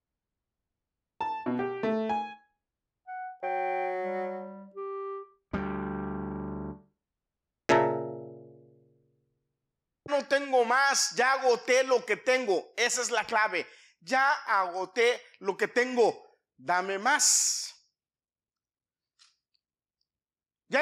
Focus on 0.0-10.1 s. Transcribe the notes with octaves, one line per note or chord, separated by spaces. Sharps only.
A5
B2
G4
A3
G#5
F#5
F#3 G5
G3
G4
D2 G3
A#2 C#3 E5 A5 A#5